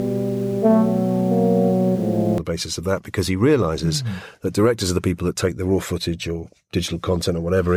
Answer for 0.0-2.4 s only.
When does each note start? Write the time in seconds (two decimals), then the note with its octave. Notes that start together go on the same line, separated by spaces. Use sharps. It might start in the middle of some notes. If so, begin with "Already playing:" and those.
Already playing: B2 G3
0.63 B2 F#3 A3
1.29 A#3
1.96 A2 F3 G#3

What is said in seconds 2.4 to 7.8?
the basis of that because he realizes mm-hmm. that directors are the people that take the raw footage or digital content or whatever